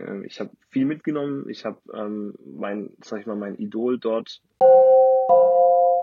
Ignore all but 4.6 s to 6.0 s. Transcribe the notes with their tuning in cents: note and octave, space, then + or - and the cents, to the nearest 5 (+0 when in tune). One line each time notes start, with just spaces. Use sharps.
C5 +0 G5 -40
C5 +0 F5 +10 B5 +0